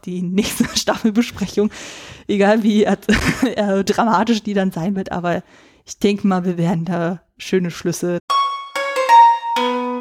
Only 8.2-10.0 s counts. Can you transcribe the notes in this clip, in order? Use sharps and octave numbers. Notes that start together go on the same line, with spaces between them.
C#6
C#5
C5
A#5
B3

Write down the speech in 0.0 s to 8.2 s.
die nächste Staffelbesprechung. Egal wie äh, dramatisch die dann sein wird, aber ich denke mal, wir werden da schöne Schlüsse